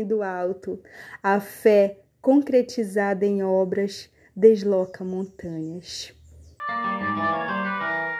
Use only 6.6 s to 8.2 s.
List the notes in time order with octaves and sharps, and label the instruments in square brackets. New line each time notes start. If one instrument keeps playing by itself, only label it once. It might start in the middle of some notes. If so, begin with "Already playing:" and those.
Already playing: [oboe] D5
[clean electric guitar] A#3
G3
G#2
E3
[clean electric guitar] A#3 [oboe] C#5
[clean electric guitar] G3 [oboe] C5
[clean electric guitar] G3 [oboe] B4
[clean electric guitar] E3 [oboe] A#4